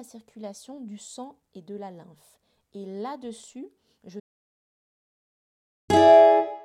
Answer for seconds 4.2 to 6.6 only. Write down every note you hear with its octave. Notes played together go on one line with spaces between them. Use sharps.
E4 G#4 D5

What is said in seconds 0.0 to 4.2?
circulation du sang et de la lymphe. Et là-dessus, je